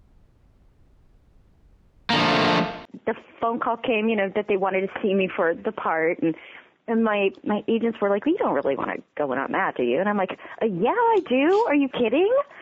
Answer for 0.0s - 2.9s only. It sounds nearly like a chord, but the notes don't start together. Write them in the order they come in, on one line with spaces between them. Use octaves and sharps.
A#3 D3 F3 A3